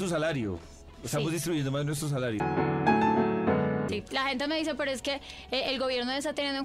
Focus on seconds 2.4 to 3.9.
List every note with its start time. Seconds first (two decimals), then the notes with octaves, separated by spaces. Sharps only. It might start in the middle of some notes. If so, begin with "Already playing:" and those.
Already playing: E2 D3 F#3 G#5
2.56 E2 D3 F#3
2.86 A2 F#3 A3 G#5
3.01 A5
3.16 A2 F#3 A3
3.47 F#2 D3 G#3 B3